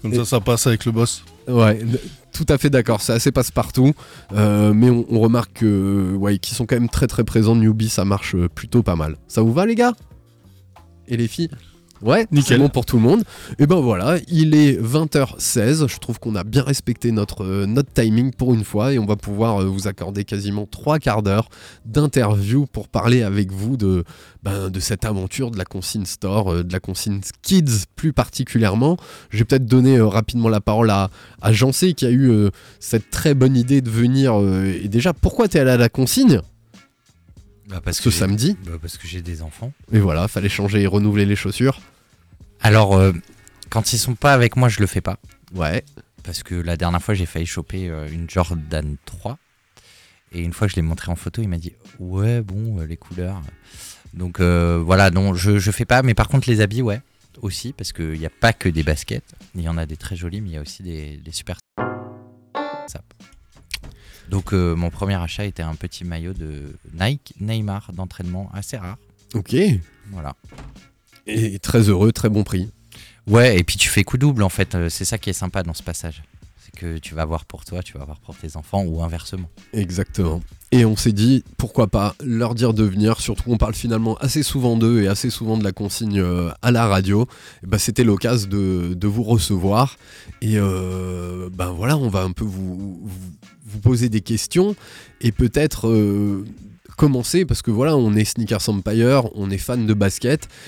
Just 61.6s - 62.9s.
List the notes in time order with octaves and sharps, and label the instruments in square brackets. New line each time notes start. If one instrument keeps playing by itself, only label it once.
[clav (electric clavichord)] G#2 B2 F4
[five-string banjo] C#4 D4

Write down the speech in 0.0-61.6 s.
Comme Et- ça, ça passe avec le boss. Ouais, tout à fait d'accord. C'est assez passe-partout, euh, mais on, remarque que ouais, qu'ils sont quand même très très présents. Newbie, ça marche euh, plutôt pas mal. Ça vous va les gars? Et les filles? Ouais, Nickel. c'est bon pour tout le monde. Et ben voilà, il est 20h16. Je trouve qu'on a bien respecté notre, euh, notre timing pour une fois et on va pouvoir euh, vous accorder quasiment trois quarts d'heure d'interview pour parler avec vous de, ben, de cette aventure de la consigne store, euh, de la consigne kids plus particulièrement. Je vais peut-être donner rapidement la parole à, à Jancé qui a eu cette très bonne idée de venir. et déjà, pourquoi t'es allé à la consigne? Bah, parce ce que samedi bah, Parce que j'ai des enfants. Et voilà, fallait changer et renouveler les chaussures. Alors, euh, quand ils sont pas avec moi, je le fais pas. Ouais. Parce que la dernière fois, j'ai failli choper euh, une Jordan 3. Et une fois que je l'ai montré en photo, il m'a dit Ouais, bon, euh, les couleurs. Donc euh, voilà, non, je, je fais pas. Mais par contre, les habits, ouais, aussi. Parce qu'il n'y a pas que des baskets. Il y en a des très jolis, mais il y a aussi des, des super